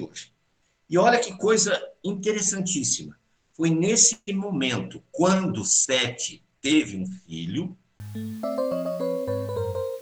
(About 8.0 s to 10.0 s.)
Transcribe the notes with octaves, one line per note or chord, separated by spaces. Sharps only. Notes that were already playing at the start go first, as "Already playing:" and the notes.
Already playing: G#2
A3
C4 D5 E5
C5 D5
F3 C#5 D#5
C#5 D#5
C4 B4 C#5
G#2 B4 C#5
B4
F#2 A#4 C5
A#4 C5